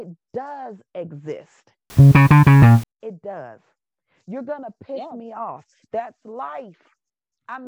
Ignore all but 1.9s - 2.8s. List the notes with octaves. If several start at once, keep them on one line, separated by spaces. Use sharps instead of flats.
C#3
C#3
D3
C#3
A#2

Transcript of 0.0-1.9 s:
it does exist.